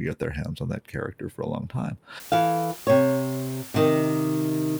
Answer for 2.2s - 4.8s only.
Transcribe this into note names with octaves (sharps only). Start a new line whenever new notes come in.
E3 A4 F5
C3 C#5
C3 D#3 D#4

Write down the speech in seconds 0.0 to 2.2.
to get their hands on that character for a long time,